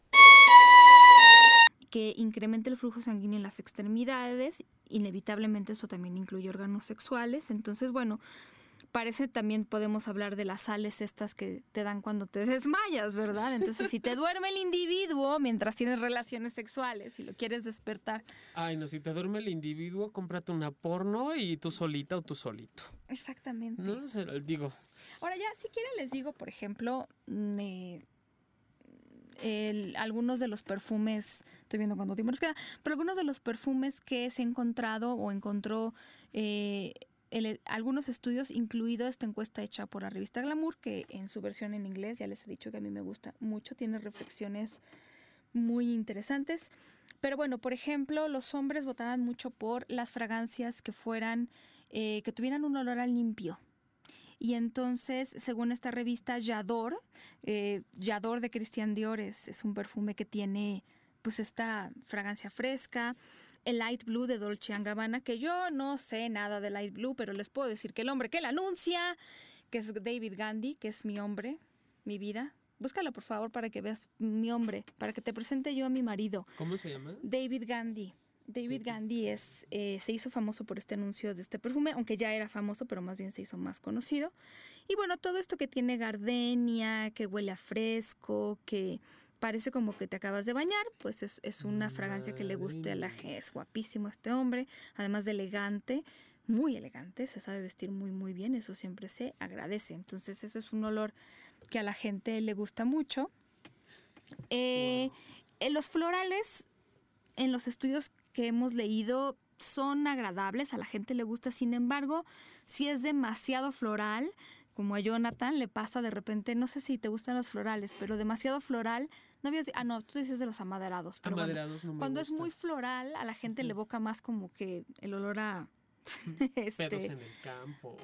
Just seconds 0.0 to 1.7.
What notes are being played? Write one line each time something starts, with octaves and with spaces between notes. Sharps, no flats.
C#6
B5
A#5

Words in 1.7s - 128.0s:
que incrementa el flujo sanguíneo en las extremidades, inevitablemente eso también incluye órganos sexuales. Entonces, bueno, parece también podemos hablar de las sales estas que te dan cuando te desmayas, ¿verdad? Entonces, si te duerme el individuo mientras tienes relaciones sexuales y lo quieres despertar. Ay, no, si te duerme el individuo, cómprate una porno y tú solita o tú solito. Exactamente. No, digo. Ahora ya, si quieren les digo, por ejemplo, eh, algunos de los perfumes, estoy viendo cuánto tiempo nos queda, pero algunos de los perfumes que se ha encontrado o encontró eh, algunos estudios, incluido esta encuesta hecha por la revista Glamour, que en su versión en inglés, ya les he dicho que a mí me gusta mucho, tiene reflexiones muy interesantes. Pero bueno, por ejemplo, los hombres votaban mucho por las fragancias que fueran, eh, que tuvieran un olor a limpio. Y entonces, según esta revista Yador, eh, Yador de Christian Dior es, un perfume que tiene pues esta fragancia fresca, el Light Blue de Dolce Gabbana, que yo no sé nada de Light Blue, pero les puedo decir que el hombre que la anuncia, que es David Gandhi, que es mi hombre, mi vida. Búscalo, por favor, para que veas mi hombre, para que te presente yo a mi marido. ¿Cómo se llama? David Gandhi. David Gandhi es, eh, se hizo famoso por este anuncio de este perfume, aunque ya era famoso, pero más bien se hizo más conocido. Y bueno, todo esto que tiene gardenia, que huele a fresco, que parece como que te acabas de bañar, pues es, una fragancia que le guste a la gente. Es guapísimo este hombre, además de elegante, muy elegante, se sabe vestir muy muy bien, eso siempre se agradece. Entonces ese es un olor que a la gente le gusta mucho. Eh, los florales en los estudios que hemos leído son agradables, a la gente le gusta, sin embargo, si es demasiado floral, como a Jonathan le pasa de repente, no sé si te gustan los florales, pero demasiado floral, no habías, ah no, tú dices de los amaderados, pero amaderados no me cuando es muy floral, a la gente le evoca más como que el olor a este, Pedos en el campo.